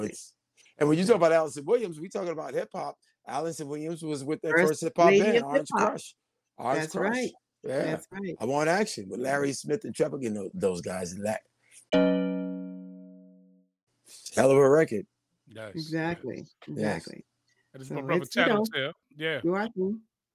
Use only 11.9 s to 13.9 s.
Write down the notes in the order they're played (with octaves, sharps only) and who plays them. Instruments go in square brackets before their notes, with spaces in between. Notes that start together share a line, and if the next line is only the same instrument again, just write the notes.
[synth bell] F#3 C#4 B4 D#5 D7 F#7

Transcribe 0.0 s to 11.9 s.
so it's and when you talk about Allison Williams we talking about hip hop Allison Williams was with their First first hip hop band Orange hip-hop. Krush Orange That's Krush. right. yeah That's right. I want action with Larry Smith and Trevor getting tho- those guys that